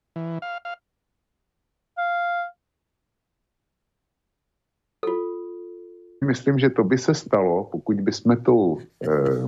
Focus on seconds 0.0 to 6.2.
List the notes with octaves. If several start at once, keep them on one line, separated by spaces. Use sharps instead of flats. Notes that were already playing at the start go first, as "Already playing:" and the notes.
E3
F5
F5
F5
F4 A4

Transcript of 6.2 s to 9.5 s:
myslím, že to by se stalo, pokud bychom tu e,